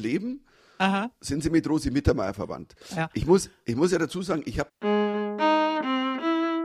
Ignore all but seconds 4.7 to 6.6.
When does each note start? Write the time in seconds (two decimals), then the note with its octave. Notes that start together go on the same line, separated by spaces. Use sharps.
4.83 G#3
5.40 D#4
5.83 C4
6.22 E4